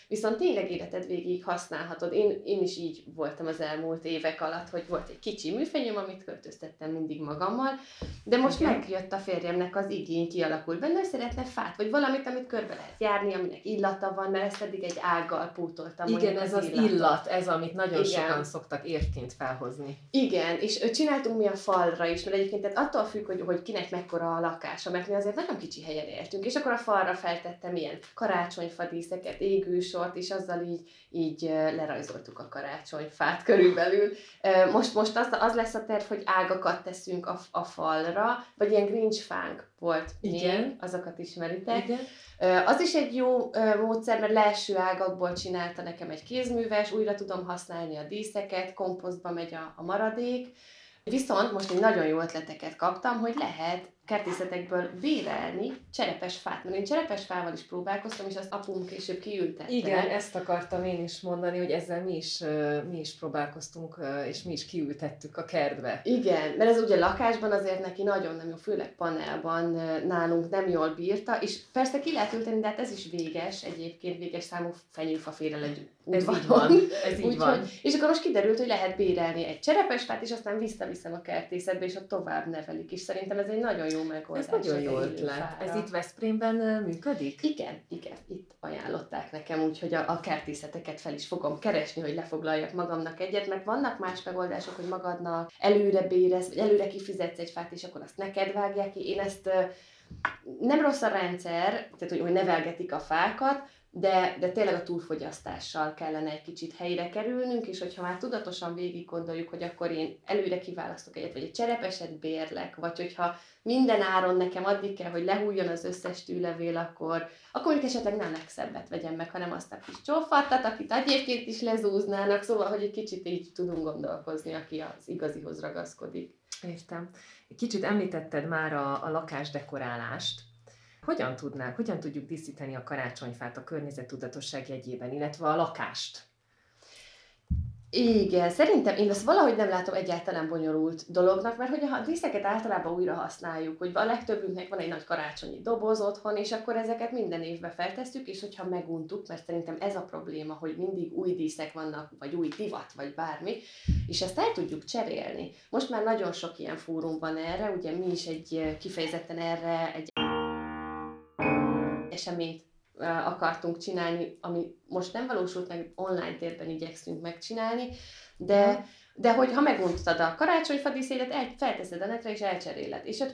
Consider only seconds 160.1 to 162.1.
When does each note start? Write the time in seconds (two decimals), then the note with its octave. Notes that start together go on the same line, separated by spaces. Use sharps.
160.17 D#2 A#4 F7 G7
161.39 F#1 D#2 D3 C4 C#7 D#7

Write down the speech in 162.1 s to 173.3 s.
eseményt akartunk csinálni, ami most nem valósult meg, online térben igyekszünk megcsinálni, de, de hogy ha meguntad a karácsonyfadíszédet, el, felteszed a netre és elcseréled, és 5